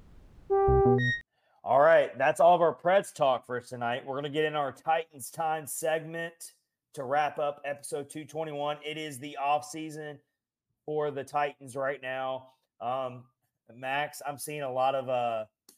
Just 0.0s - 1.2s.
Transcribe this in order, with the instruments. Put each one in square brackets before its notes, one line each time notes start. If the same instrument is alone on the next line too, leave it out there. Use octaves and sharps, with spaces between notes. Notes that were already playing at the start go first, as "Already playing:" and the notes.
[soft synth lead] G4
[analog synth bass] C2
B2
[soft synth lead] A#6